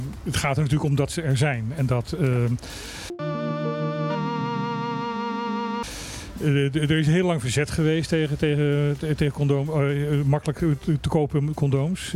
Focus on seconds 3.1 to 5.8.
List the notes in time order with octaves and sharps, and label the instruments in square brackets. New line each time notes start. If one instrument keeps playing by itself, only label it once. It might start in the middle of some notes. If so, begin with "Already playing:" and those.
Already playing: [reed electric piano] F4
[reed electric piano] D#3 [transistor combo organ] D4
[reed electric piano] A#3
D#3
A#4
D#3
D#3
[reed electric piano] G3 [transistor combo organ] A#3
[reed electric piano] C4
C3
G3
G3
C4
G#3
G#3
C4
G#3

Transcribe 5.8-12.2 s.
eh, er is heel lang verzet geweest tegen, tegen, te- tegen condoom, eh, eh, makkelijk te, te kopen condooms.